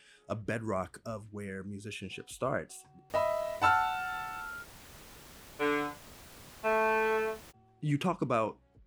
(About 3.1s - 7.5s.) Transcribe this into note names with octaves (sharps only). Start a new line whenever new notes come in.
D#5 E5 B5
F#5 A5 E6 F6
D3
A3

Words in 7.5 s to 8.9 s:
You talk about